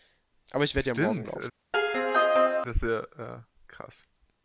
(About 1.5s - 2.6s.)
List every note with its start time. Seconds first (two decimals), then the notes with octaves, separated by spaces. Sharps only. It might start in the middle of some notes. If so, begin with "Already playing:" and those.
1.74 G#4 F5 G#5
1.94 C4
2.15 F4 D#5 G5
2.36 C4